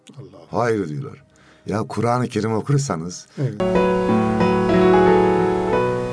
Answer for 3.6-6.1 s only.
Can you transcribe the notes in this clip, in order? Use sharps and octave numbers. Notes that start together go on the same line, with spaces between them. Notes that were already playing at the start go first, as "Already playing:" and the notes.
Already playing: A2 F#3 C#5 E5
F#3 B4
A2
F#3 B4
F#3 E4
F#4
G#4
F#3 A4
F#3
A4
B2 B4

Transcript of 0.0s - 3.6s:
Allah. Hayır diyorlar. Ya Kur'an-ı Kerim okursanız Evet.